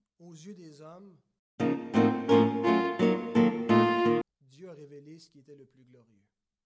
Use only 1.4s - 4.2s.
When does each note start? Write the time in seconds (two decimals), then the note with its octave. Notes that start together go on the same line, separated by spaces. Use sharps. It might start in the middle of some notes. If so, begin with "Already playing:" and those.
1.60 C#3 F3 A#3 D#4
1.94 A2 F3 A#3 C4 D#4 F#4
2.29 A2 F3 A#3 C#4 F4 A#4
2.64 F#3 A3 C#4 F4
2.99 F#3 A#3 D#4 A#4 C#5
3.35 D#3 F#3 A#3 F4 A4
3.69 A#2 A3 D#4 F4 A4 D#5
4.05 D#3 A#3 F4